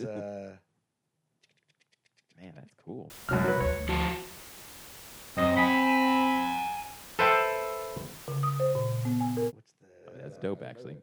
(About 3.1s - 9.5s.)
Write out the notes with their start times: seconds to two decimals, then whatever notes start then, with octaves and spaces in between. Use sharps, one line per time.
3.29 F#2 C3 F#3 G3 F6
3.44 F#3 B4
3.60 D2 C#5
3.73 D2
3.89 F3 F#4 A5
5.38 F#2 C4 D#5
5.57 F#5 G#5 B5
7.19 A4 B4 C5 E5 G5 A5
8.28 C#3
8.43 D#6
8.60 C5
8.75 A#2
9.05 B3
9.21 G#5
9.37 A#4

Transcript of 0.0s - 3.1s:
Uh, Man, that's cool.